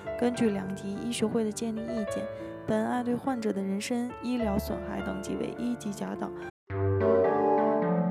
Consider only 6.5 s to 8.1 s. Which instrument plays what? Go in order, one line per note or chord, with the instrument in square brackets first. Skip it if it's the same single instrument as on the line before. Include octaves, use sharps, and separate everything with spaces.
[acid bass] G2 [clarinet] G4
[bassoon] F#2 [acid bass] A3
[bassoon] D3 [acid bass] G4 [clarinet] G#5
[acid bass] A3
[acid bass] F3 [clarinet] F#3